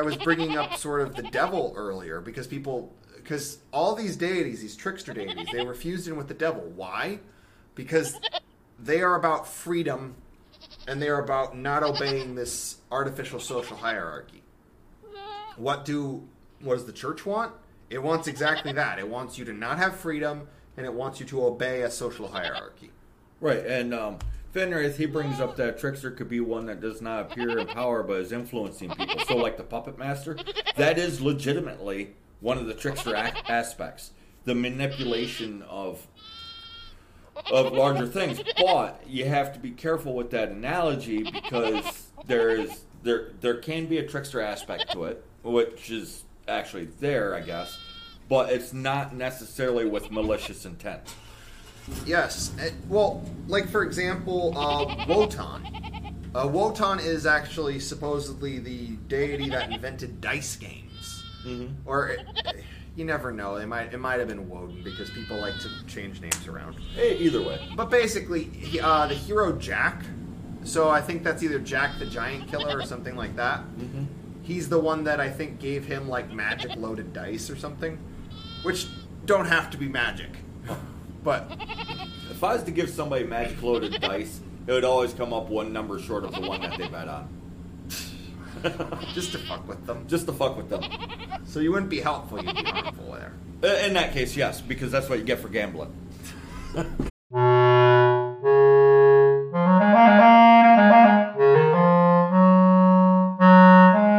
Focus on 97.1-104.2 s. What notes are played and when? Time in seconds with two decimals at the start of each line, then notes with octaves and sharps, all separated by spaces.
97.33 B2
98.43 C#3
99.53 F3
99.66 F#3
99.80 G#3
99.94 A#3
100.06 G#3
100.20 A#3
100.63 A#3
100.77 G#3
100.91 A#3
101.04 G#3
101.36 C#3
101.55 D#3
101.73 F3
102.28 F#3
103.39 F#3
103.94 G#3